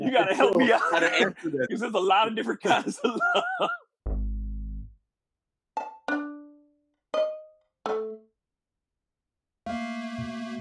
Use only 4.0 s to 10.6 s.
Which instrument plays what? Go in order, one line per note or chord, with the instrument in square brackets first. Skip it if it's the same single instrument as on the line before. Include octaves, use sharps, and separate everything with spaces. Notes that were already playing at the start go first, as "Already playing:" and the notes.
[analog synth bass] G#1
[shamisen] A5
D4
D#5
A3
[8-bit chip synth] A3 A#3 [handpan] F5
[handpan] B2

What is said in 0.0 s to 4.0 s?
You got to help me out. Because there's a lot of different kinds of love.